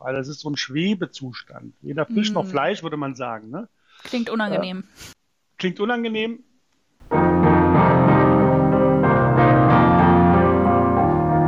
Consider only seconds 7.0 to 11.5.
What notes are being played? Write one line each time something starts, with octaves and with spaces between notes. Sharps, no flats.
F2 F3 D#4 A#4
F2 F3 D#4 A#4
F2 C3 G3 D#4
F2 C3 G3 D#4
D#3 G3 C4
D#3 G3 C4
C2 A#2 A#3 D#4 C5
C2 A#2 A#3 D#4 C5
F2 F3 A#3
F2 F3 A#3
A#2 G3 C4
A#2 G3 C4
D#2 D#3 A#3 F4
D#3 A#3 F4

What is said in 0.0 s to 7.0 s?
Also es ist so ein Schwebezustand. Weder Fisch mm. noch Fleisch, würde man sagen. Ne? Klingt unangenehm. Äh, klingt unangenehm.